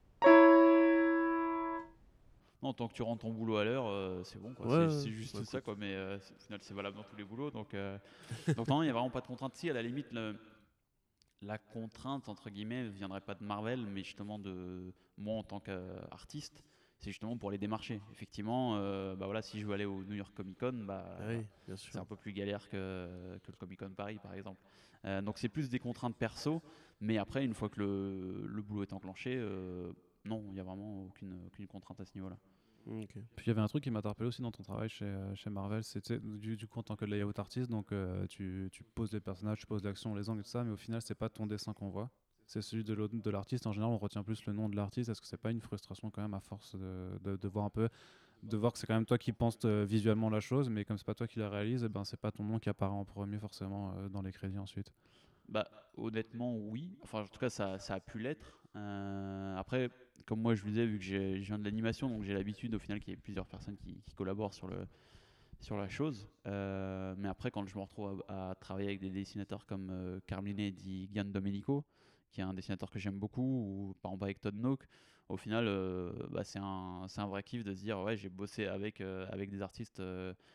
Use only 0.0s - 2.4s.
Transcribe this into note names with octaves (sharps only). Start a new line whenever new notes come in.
E4 C#5 A#5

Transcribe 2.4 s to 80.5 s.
Non, tant que tu rentres ton boulot à l'heure, euh, c'est bon. Ouais, c'est juste ouais, ça, quoi. Mais euh, c'est- au final, c'est valable dans tous les boulots. Donc, euh, donc non, il n'y a vraiment pas de contrainte. Si, à la limite, le- la contrainte, entre guillemets, ne viendrait pas de Marvel, mais justement de moi en tant qu'artiste. C'est justement pour les démarcher. Effectivement, euh, bah voilà, si je veux aller au New York Comic Con, bah, Ah oui, c'est un peu plus galère que, que le Comic Con Paris, par exemple. Euh, donc c'est plus des contraintes perso, mais après, une fois que le, le boulot est enclenché, euh, non, il n'y a vraiment aucune, aucune contrainte à ce niveau-là. Ok. Puis il y avait un truc qui m'a interpellé aussi dans ton travail chez, chez Marvel, c'était du, du coup en tant que layout artiste, donc euh, tu, tu poses les personnages, tu poses l'action, les angles et tout ça, mais au final c'est pas ton dessin qu'on voit, c'est celui de l'artiste. En général on retient plus le nom de l'artiste, est-ce que c'est pas une frustration quand même à force de, voir un peu, de voir que c'est quand même toi qui penses euh, visuellement la chose, mais comme c'est pas toi qui la réalise, eh ben c'est pas ton nom qui apparaît en premier forcément euh, dans les crédits ensuite. Bah, honnêtement, oui. Enfin, en tout cas, ça, a pu l'être. Euh, après, comme moi, je vous disais, vu que je viens de l'animation, donc j'ai l'habitude au final qu'il y ait plusieurs personnes qui, collaborent sur, le, sur la chose. Mais après, quand je me retrouve à, travailler avec des dessinateurs comme Carmine di Gian Domenico, qui est un dessinateur que j'aime beaucoup, ou par exemple avec Todd Nook, au final, euh, bah, c'est un, vrai kiff de se dire, ouais, j'ai bossé avec, euh, avec des artistes euh,